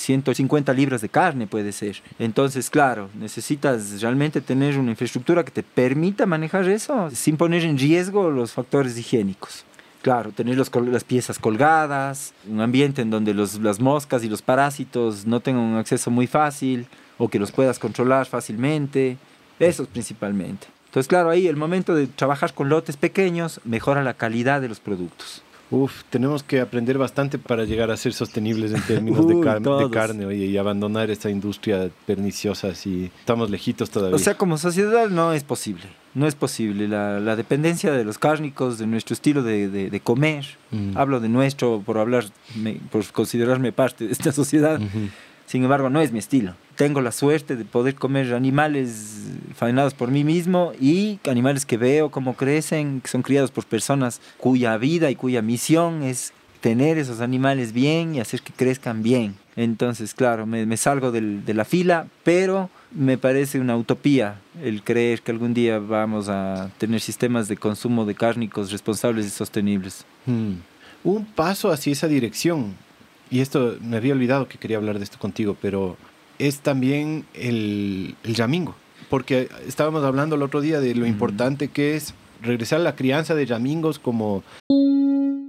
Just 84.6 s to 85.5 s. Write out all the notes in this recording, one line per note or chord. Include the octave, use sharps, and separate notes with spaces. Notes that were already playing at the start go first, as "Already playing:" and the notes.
C#4